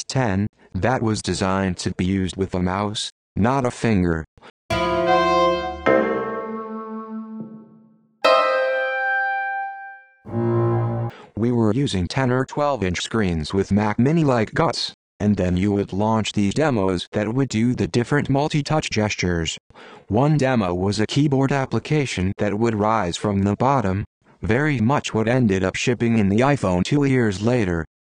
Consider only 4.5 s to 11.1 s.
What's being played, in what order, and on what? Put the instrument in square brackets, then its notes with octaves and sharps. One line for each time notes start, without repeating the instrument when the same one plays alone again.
[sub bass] D2 [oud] F3 E4
[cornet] C5 [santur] F#5
[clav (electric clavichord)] C2 C4 [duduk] A3
[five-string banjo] C5 D#5 E5 [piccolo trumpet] G5
[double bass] A#1 A#2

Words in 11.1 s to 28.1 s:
We were using 10 or 12 inch screens with Mac mini like guts, and then you would launch these demos that would do the different multi-touch gestures. One demo was a keyboard application that would rise from the bottom, very much what ended up shipping in the iPhone two years later.